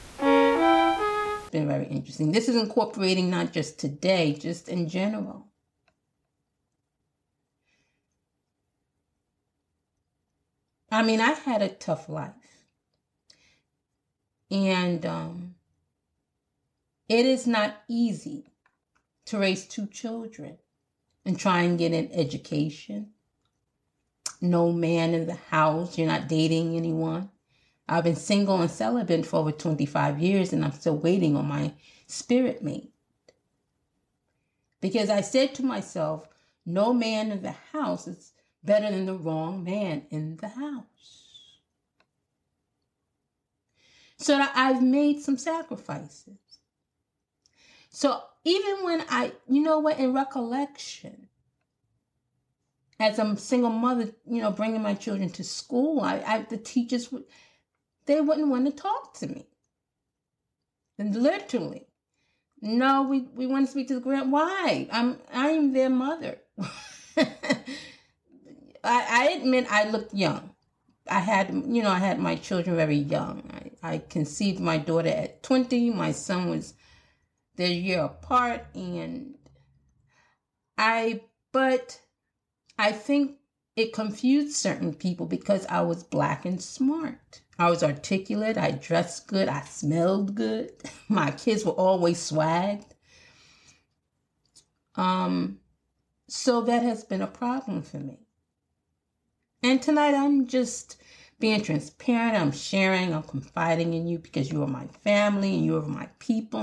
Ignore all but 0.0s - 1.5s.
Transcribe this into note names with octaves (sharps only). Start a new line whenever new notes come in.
C#4 A#4
E4 G5
G#4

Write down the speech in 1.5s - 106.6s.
been very interesting. This is incorporating not just today, just in general. I mean, I had a tough life. And um, it is not easy to raise two children and try and get an education. No man in the house. You're not dating anyone. I've been single and celibate for over 25 years and I'm still waiting on my spirit mate. Because I said to myself, no man in the house is better than the wrong man in the house. So I've made some sacrifices. So even when I, you know what, in recollection, as a single mother, you know, bringing my children to school, I, I the teachers would, they wouldn't want to talk to me. And literally, no, we, we want to speak to the grand. Why? I'm I'm their mother. I, I admit I looked young. I had, you know, I had my children very young. I, I conceived my daughter at 20. My son was their year apart. And I, but I think it confused certain people because I was black and smart. I was articulate. I dressed good. I smelled good. My kids were always swagged. Um, so that has been a problem for me. And tonight I'm just being transparent. I'm sharing. I'm confiding in you because you are my family and you are my people